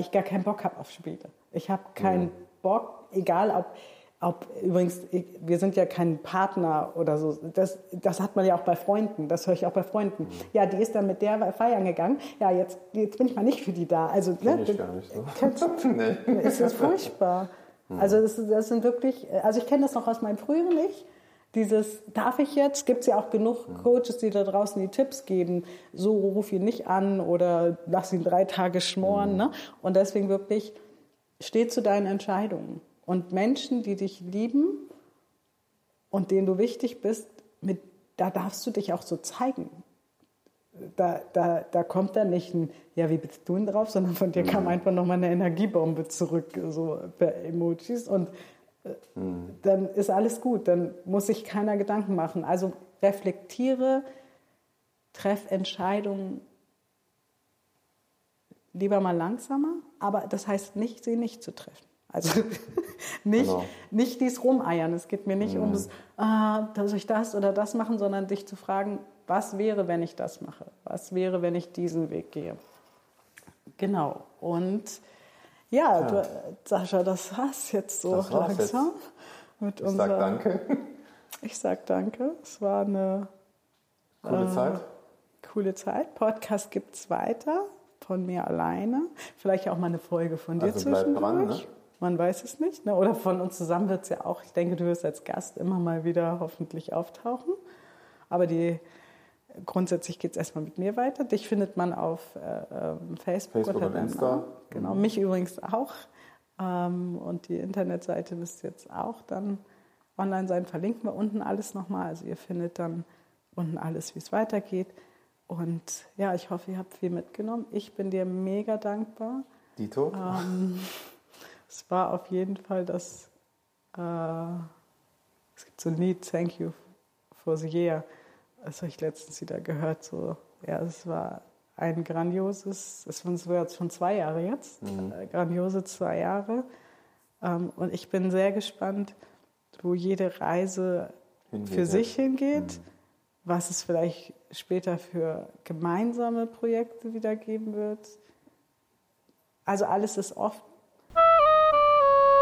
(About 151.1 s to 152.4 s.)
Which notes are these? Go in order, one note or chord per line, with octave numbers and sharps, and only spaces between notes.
E5
D5
D#5
D5
C#5